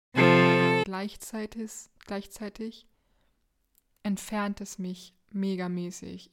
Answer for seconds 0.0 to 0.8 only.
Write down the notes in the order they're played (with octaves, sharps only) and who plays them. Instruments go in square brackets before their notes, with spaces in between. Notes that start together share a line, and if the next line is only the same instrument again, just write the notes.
[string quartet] C3 F3 A4